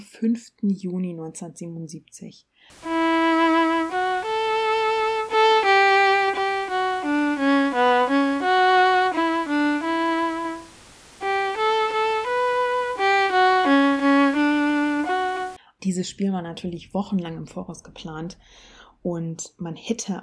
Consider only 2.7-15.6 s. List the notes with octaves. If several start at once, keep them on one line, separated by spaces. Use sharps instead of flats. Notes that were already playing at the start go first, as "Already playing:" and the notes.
E4
F#4
A4
A4
G4
G4
F#4
D4
C#4
B3
C#4
F#4
E4
D4
E4
G4
A4
A4
B4
G4
F#4
C#4
C#4
D4
F#4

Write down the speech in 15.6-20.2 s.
Dieses Spiel war natürlich wochenlang im Voraus geplant und man hätte